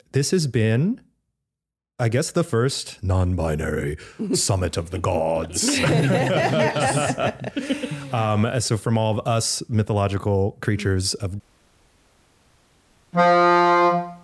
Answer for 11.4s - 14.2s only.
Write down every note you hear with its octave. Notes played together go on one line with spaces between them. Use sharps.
F3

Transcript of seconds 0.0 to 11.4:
this has been I guess the first non binary summit of the gods. um, so, from all of us mythological creatures of